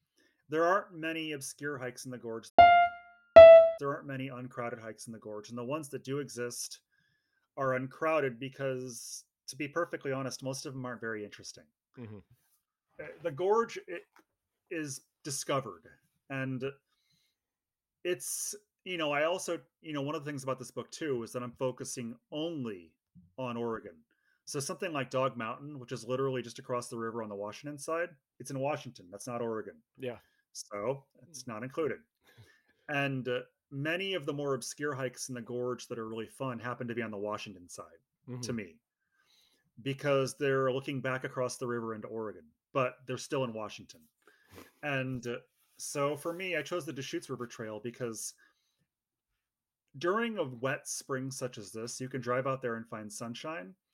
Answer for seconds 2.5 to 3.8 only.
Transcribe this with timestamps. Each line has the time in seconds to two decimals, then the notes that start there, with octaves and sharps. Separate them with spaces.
2.58 F5
3.36 E5